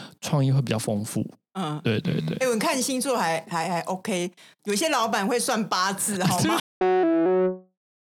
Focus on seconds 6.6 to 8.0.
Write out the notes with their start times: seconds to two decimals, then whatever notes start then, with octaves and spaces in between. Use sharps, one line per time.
6.81 F#3
7.03 E3
7.26 F#3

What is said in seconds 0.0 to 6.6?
创意会比较丰富。嗯，对对对。哎，我看星座还还还 OK，有些老板会算八字，好吗？